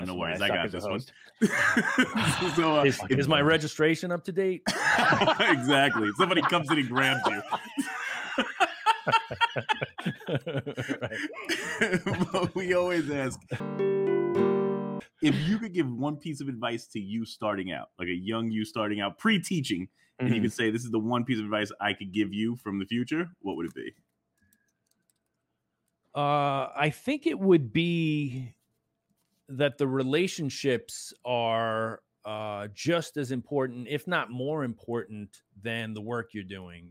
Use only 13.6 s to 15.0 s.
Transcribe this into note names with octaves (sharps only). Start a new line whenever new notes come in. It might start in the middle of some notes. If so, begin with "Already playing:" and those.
Already playing: D3 G3 A#3
G4
F4
D3 G3 A#3 G4